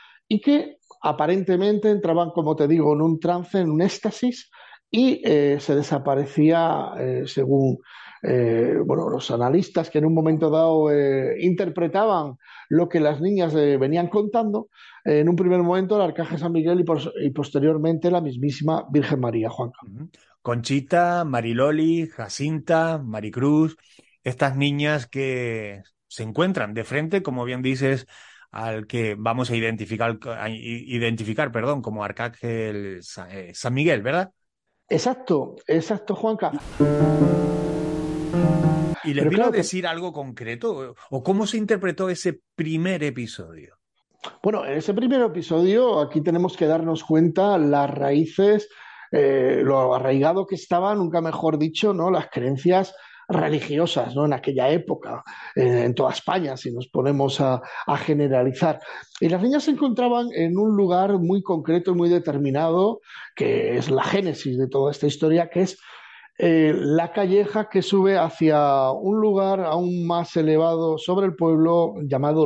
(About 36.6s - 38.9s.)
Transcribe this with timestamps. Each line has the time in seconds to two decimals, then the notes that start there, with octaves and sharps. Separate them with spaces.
36.80 D3
37.00 D#3
37.20 D3 F3
38.33 F3
38.43 D#3
38.63 D#3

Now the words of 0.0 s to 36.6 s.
y que aparentemente entraban, como te digo, en un trance, en un éxtasis, y se desaparecía, según eh, bueno, los analistas que en un momento dado eh, interpretaban lo que las niñas eh, venían contando, en un primer momento el arcaje San Miguel y, posteriormente la mismísima Virgen María, Juanca. Conchita, Mariloli, Jacinta, Maricruz, estas niñas que se encuentran de frente, como bien dices, al que vamos a identificar, identificar perdón, como Arcángel San Miguel, ¿verdad? Exacto, exacto, Juanca.